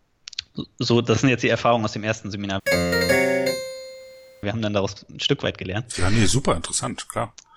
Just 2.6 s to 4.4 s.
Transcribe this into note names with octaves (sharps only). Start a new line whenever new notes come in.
C#5
F2 C5
A#4
C5
C3 F#3 C#5
C5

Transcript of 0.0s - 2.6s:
So, das sind jetzt die Erfahrungen aus dem ersten Seminar.